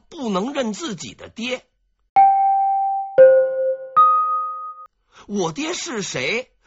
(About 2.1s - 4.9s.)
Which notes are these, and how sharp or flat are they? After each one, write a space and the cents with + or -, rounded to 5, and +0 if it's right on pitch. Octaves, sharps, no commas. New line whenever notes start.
G5 +0
C5 +5
D#6 +5